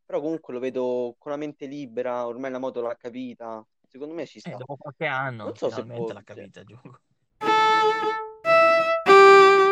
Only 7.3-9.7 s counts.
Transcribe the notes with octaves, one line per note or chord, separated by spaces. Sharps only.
A4
E5
G4